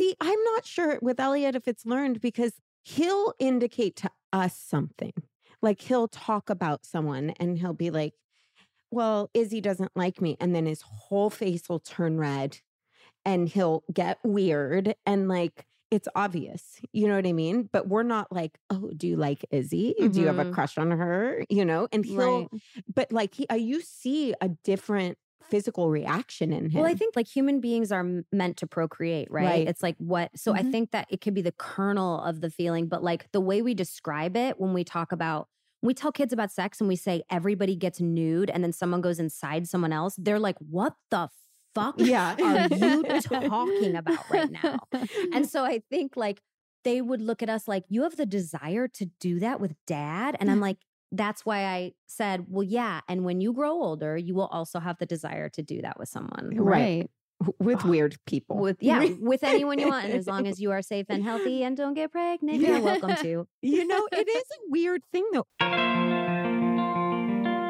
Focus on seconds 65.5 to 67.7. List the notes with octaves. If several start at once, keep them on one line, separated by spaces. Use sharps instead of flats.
F3 A#4 C#5
F5
A#3 C5 E5
F3
F4
F3
A#3
F3
F4
F3
A#3
G3
F4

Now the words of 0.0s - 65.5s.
see, I'm not sure with Elliot if it's learned because he'll indicate to us something. Like he'll talk about someone and he'll be like, well, Izzy doesn't like me. And then his whole face will turn red and he'll get weird and like, it's obvious, you know what I mean? But we're not like, oh, do you like Izzy? Do you have a Mhm. crush on her? You know, and he'll, Right. but like, he, uh, you see a different physical reaction in him. Well, I think like human beings are m- meant to procreate, right? Right. It's like what, so I Mhm. think that it could be the kernel of the feeling, but like the way we describe it when we talk about, we tell kids about sex and we say everybody gets nude and then someone goes inside someone else, they're like, what the fuck yeah. are you talking about right now? And so I think like they would look at us like, you have the desire to do that with dad. And I'm like, that's why I said, well, yeah. And when you grow older, you will also have the desire to do that with someone. Eh, right. with uh, weird people. With yeah, with anyone you want, and as long as you are safe and healthy and don't get pregnant, Yeah. you're welcome to. you know, it is a weird thing though.